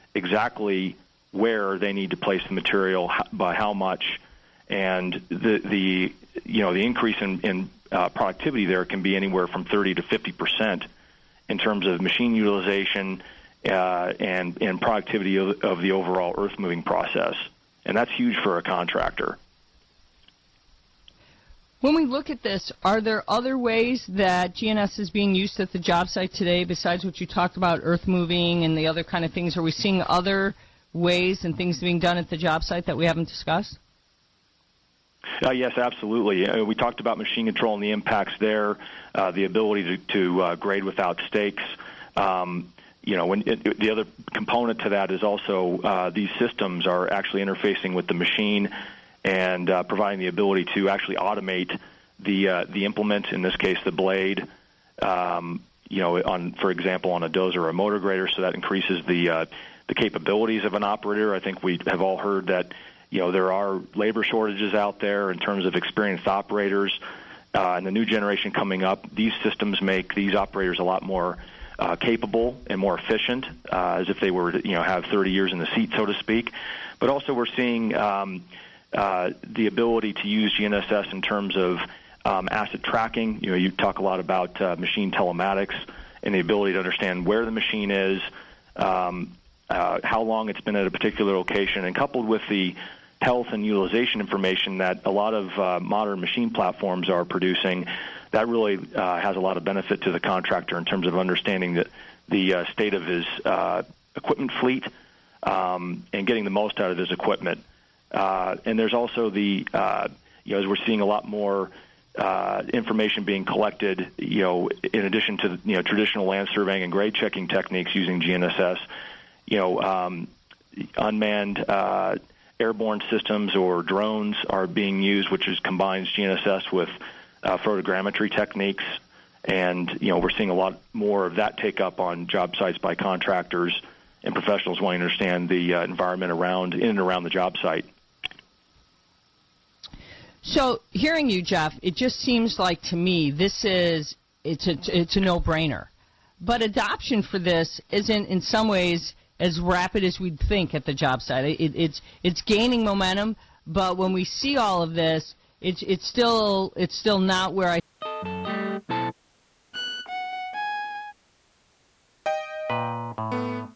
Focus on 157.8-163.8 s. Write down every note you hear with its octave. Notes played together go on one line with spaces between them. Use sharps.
A4 D#5
F#2 A4
G3 A3 G4 D#5
B1 B2 E4 A4 C5 A5
F#6
F#5
G#5
D#5 G5
A#2 B4
A2
A3 B3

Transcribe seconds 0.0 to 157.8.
exactly where they need to place the material by how much, and the the you know the increase in, in uh, productivity there can be anywhere from 30 to 50 percent in terms of machine utilization uh, and and productivity of, of the overall earth moving process, and that's huge for a contractor. When we look at this, are there other ways that GNSS is being used at the job site today besides what you talked about, earth moving and the other kind of things? Are we seeing other ways and things being done at the job site that we haven't discussed? Uh, yes, absolutely. Uh, we talked about machine control and the impacts there, uh, the ability to, to uh, grade without stakes. Um, you know, when it, the other component to that is also uh, these systems are actually interfacing with the machine and uh, providing the ability to actually automate the uh, the implement. In this case, the blade. Um, you know, on for example, on a dozer or a motor grader, so that increases the uh, the capabilities of an operator. I think we have all heard that you know there are labor shortages out there in terms of experienced operators. Uh, and the new generation coming up, these systems make these operators a lot more uh, capable and more efficient, uh, as if they were you know have 30 years in the seat, so to speak. But also, we're seeing um, uh, the ability to use GNSS in terms of um, asset tracking. You know, you talk a lot about uh, machine telematics and the ability to understand where the machine is, um, uh, how long it's been at a particular location, and coupled with the health and utilization information that a lot of uh, modern machine platforms are producing, that really uh, has a lot of benefit to the contractor in terms of understanding the, the uh, state of his uh, equipment fleet um, and getting the most out of his equipment. Uh, and there's also the, uh, you know, as we're seeing a lot more information being collected, you know, in addition to you know traditional land surveying and grade checking techniques using GNSS, you know, um, unmanned uh, airborne systems or drones are being used, which is combines GNSS with uh, photogrammetry techniques, and you know we're seeing a lot more of that take up on job sites by contractors and professionals wanting to understand the uh, environment around in and around the job site. So, hearing you, Jeff, it just seems like to me this is it's a it's a no-brainer. But adoption for this isn't in some ways as rapid as we'd think at the job site. It, it's it's gaining momentum, but when we see all of this, it's it's still it's still not where I